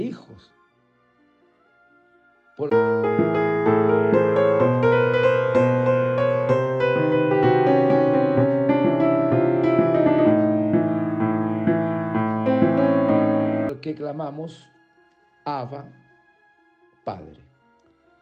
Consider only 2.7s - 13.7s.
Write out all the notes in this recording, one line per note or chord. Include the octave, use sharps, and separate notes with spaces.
A2 A#4
G#4
E3
G#4
A2 A4
A#4
E3 C5
C#5
B2 C5
A#4
B4
B4
C5
B2 C5
C5
C#5
C3 C5
B4
D#3
B4
G4
C3 F#4
C#4
D#3 C#4
C4
C3 C#4
D4
E3
E4
C3 F4
E4
E3
D#4
D4
D#4
A2
E3
A2
E3
A2
C4
E3
C#4
A2 D#4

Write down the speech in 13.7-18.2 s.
el que clamamos Abba, Padre.